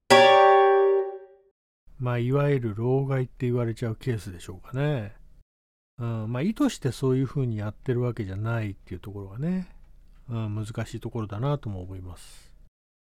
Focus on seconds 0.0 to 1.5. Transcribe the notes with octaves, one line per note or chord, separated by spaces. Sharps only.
G4 A#4 C#5 D5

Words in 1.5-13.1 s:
まあいわゆる老害って言われちゃうケースでしょうかね。うんまあ意図してそういうふうにやってるわけじゃないっていうところがね、うん、難しいところだなとも思います。